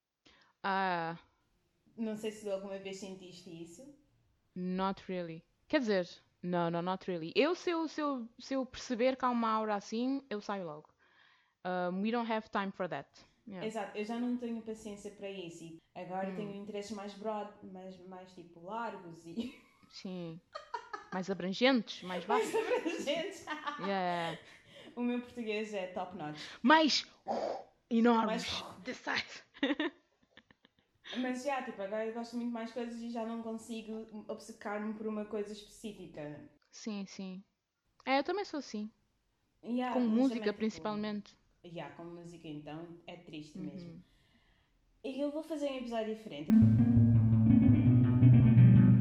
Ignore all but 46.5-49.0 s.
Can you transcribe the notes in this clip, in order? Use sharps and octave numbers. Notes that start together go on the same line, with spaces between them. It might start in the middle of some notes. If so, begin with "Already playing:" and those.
Already playing: A3 B3
A2
A2 A#3 C4
A2
A2
A2
D4
A2 B3 C#4
B3 C#4
A2
C4 D4
B2
B2
B2 B3 C#4
A#3 C4
B2
A3 B3
B2 F3 G3
B2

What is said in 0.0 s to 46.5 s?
Ah, Não sei se alguma vez sentiste isso. not really. Quer dizer, não, não, not really. Eu se, eu, se, eu, se eu perceber que há uma aura assim, eu saio logo. Um, we don't have time for that. Yeah. Exato, eu já não tenho paciência para isso e Hum. agora tenho interesses mais broad, mais, mais tipo largos e Sim. Mais abrangentes, mais mais vastos. abrangentes. Yeah. o meu português é top notch. Mais enormes. Mais- This size. Mas já, tipo, agora eu gosto muito mais coisas e já não consigo obcecar-me por uma coisa específica. Sim, sim. É, eu também sou assim. Yeah, Com música, tipo, principalmente. Yeah, com música então é Uhum. triste mesmo. E eu vou fazer um episódio diferente.